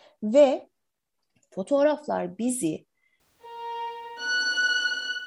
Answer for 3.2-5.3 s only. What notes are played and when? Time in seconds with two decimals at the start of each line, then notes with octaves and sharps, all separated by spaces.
3.41 A#4
4.21 F#6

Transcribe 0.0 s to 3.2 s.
Ve fotoğraflar bizi